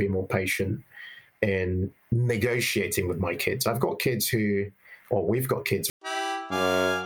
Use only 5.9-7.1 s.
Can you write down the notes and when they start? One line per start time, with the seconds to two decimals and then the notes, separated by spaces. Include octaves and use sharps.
6.04 E4 G4
6.51 F#2 F5 G#5 D6